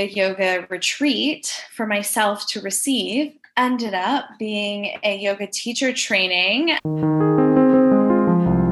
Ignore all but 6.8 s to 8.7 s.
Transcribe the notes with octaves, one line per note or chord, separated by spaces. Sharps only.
D#3
D#3
G#4
C4
C4
C4
G#3
F4
F3
C2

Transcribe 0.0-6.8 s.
a yoga retreat for myself to receive ended up being a yoga teacher training